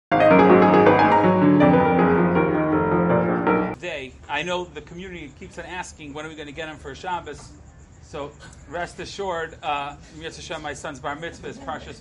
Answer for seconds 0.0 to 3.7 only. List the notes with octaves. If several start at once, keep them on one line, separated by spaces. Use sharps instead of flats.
G#1 F5
D#5
F#2 A#4
G#4
G#2 F#4
G#4
G#1
G#4
G#1 B4
G#5
G#2
A#5
F#3
D3
F2 D5
B4
F2
A#4
F#1 G#4
F3
D#2 A#4
D#3
F1
F3
A#2 D5
A#1
B1 A#4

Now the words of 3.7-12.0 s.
day. I know the community keeps on asking when are we going to get him for Shabbos. So rest assured, uh, my son's bar mitzvah is Parshas